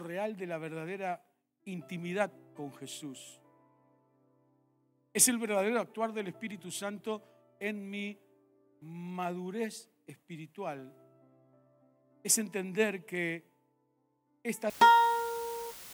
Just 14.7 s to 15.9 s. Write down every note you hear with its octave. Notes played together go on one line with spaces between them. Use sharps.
A#4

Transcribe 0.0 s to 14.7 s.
real de la verdadera intimidad con Jesús. Es el verdadero actuar del Espíritu Santo en mi madurez espiritual. Es entender que esta